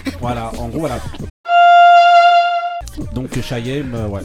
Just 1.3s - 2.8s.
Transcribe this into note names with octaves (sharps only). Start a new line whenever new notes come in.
F5